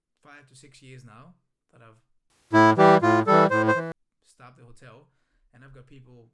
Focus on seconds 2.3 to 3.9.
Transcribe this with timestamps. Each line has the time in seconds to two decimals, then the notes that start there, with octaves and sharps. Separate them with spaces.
2.53 A2 E4
2.78 E3 G3 G4
3.02 A2 F4
3.27 E3 G3 A4
3.51 A2 C5
3.68 C5
3.76 E3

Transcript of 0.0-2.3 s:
five to six years now that I've